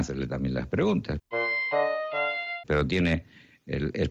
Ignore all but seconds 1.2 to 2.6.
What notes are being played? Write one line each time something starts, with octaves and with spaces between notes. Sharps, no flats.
A#2 C6
D3 D#5
D3 F5